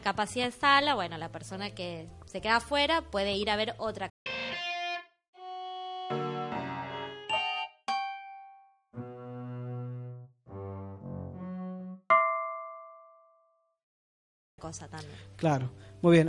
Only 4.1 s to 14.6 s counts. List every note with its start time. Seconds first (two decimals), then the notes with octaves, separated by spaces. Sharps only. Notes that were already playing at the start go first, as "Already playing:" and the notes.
4.27 D#2 C5
4.52 F4
5.37 F#4
6.10 D3 F#3 A#3
6.52 C2 F#2
6.85 G#4
7.30 D#5 F#5 G5 A5 F7
7.88 G5 C#6
8.94 B2
10.48 G2
11.03 F#1
11.37 F#3
12.10 E5 C6 D6 F6 C7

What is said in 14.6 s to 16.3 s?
cosa también. Claro, muy bien.